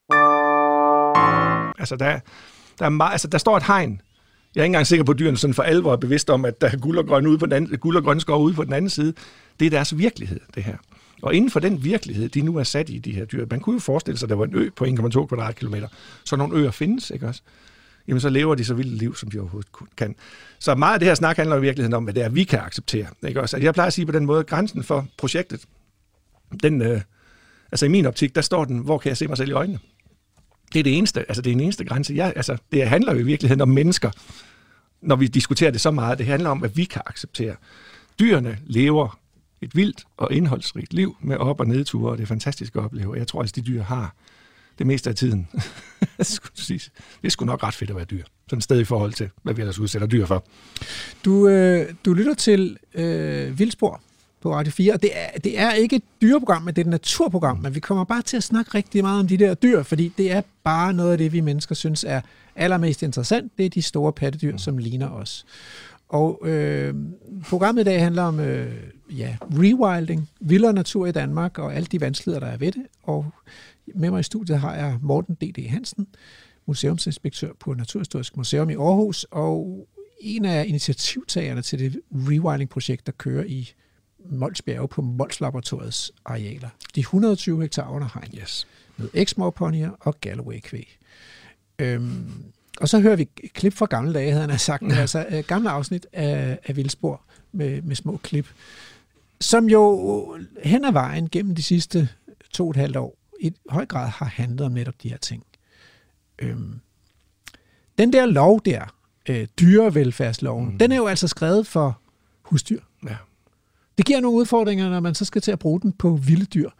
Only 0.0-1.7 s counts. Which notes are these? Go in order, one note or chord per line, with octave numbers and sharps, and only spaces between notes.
D3 D6 A6
A1 C6 C#6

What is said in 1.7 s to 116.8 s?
Altså, der, der, er meget, altså, der står et hegn. Jeg er ikke engang sikker på, at dyrene sådan for alvor er bevidst om, at der er guld og grøn, ude på den anden, guld og grøn skov ude på den anden side. Det er deres virkelighed, det her. Og inden for den virkelighed, de nu er sat i, de her dyr, man kunne jo forestille sig, at der var en ø på 1,2 kvadratkilometer. Så nogle øer findes, ikke også? Jamen, så lever de så vildt liv, som de overhovedet kan. Så meget af det her snak handler i virkeligheden om, hvad det er, vi kan acceptere. Ikke også? Altså, jeg plejer at sige på den måde, at grænsen for projektet, den, øh, altså i min optik, der står den, hvor kan jeg se mig selv i øjnene? Det er det eneste, altså det er den eneste grænse. Jeg, altså, det handler jo i virkeligheden om mennesker, når vi diskuterer det så meget. Det handler om, hvad vi kan acceptere. Dyrene lever et vildt og indholdsrigt liv med op- og nedture, og det er fantastisk at opleve. Jeg tror, at de dyr har det meste af tiden. det er sgu nok ret fedt at være dyr. Sådan et sted i forhold til, hvad vi ellers udsætter dyr for. Du, øh, du lytter til øh, Vildspor på Radio 4, og det er, det er ikke et dyreprogram, men det er et naturprogram, men vi kommer bare til at snakke rigtig meget om de der dyr, fordi det er bare noget af det, vi mennesker synes er allermest interessant. Det er de store pattedyr, mm. som ligner os. Og øh, programmet i dag handler om øh, ja, rewilding, vildere natur i Danmark og alle de vanskeligheder, der er ved det. Og med mig i studiet har jeg Morten D.D. Hansen, museumsinspektør på Naturhistorisk Museum i Aarhus, og en af initiativtagerne til det rewilding-projekt, der kører i Mols Bjerge på Mols Laboratoriets arealer. De 120 hektar under hegn. Yes. Med Exmoor-ponyer og Galloway-kvæg. Øhm, og så hører vi klip fra gamle dage, havde han sagt. Ja. Altså øh, gamle afsnit af, af Vildspor med, med små klip, som jo hen ad vejen gennem de sidste to og et halvt år i høj grad har handlet om netop de her ting. Øhm, den der lov der, øh, dyrevelfærdsloven, mm. den er jo altså skrevet for husdyr. Ja. Det giver nogle udfordringer, når man så skal til at bruge den på vilde dyr.